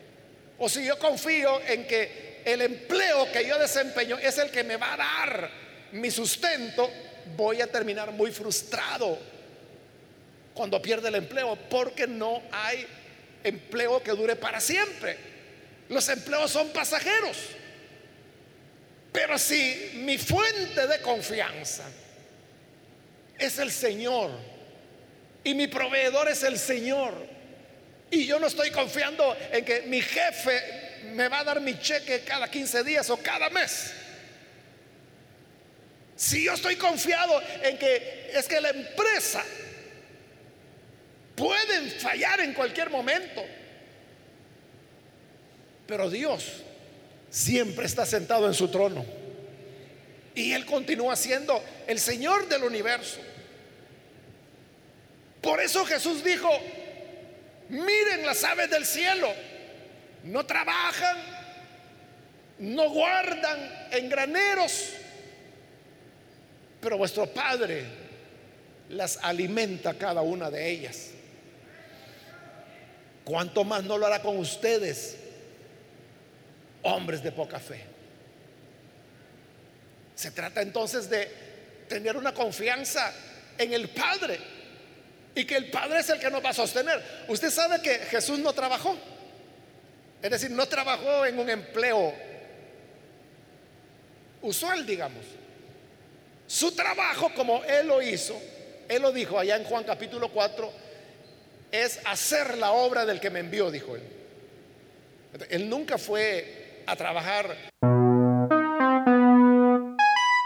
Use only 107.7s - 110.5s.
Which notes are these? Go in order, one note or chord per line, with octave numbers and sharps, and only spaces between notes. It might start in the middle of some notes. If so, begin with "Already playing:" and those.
B2
D#4
C4
B3
G#5
B5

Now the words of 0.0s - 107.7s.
o si yo confío en que el empleo que yo desempeño es el que me va a dar mi sustento, voy a terminar muy frustrado cuando pierde el empleo, porque no hay empleo que dure para siempre. Los empleos son pasajeros. Pero si mi fuente de confianza es el Señor y mi proveedor es el Señor, y yo no estoy confiando en que mi jefe me va a dar mi cheque cada 15 días o cada mes. Si yo estoy confiado en que es que la empresa puede fallar en cualquier momento, pero Dios siempre está sentado en su trono y Él continúa siendo el Señor del universo. Por eso Jesús dijo, Miren las aves del cielo. No trabajan, no guardan en graneros, pero vuestro Padre las alimenta cada una de ellas. ¿Cuánto más no lo hará con ustedes, hombres de poca fe? Se trata entonces de tener una confianza en el Padre y que el Padre es el que nos va a sostener. Usted sabe que Jesús no trabajó. Es decir, no trabajó en un empleo usual, digamos. Su trabajo, como Él lo hizo, Él lo dijo allá en Juan capítulo 4, es hacer la obra del que me envió, dijo Él. Él nunca fue a trabajar